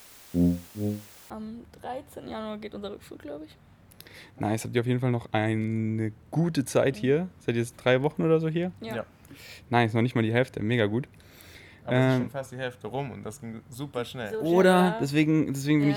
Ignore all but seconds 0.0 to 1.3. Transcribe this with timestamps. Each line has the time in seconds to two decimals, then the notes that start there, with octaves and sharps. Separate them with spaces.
0.34 F2
0.76 G#2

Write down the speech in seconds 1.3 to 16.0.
Am 13. Januar geht unser Rückflug, glaube ich. nice, habt ihr auf jeden Fall noch eine gute Zeit hier. Seid ihr jetzt drei Wochen oder so hier? Ja. Ja. Nice, noch nicht mal die Hälfte, mega gut. Aber es ist Ähm. schon fast die Hälfte rum und das ging super schnell. So Oder, schnell, deswegen, deswegen bin Ja.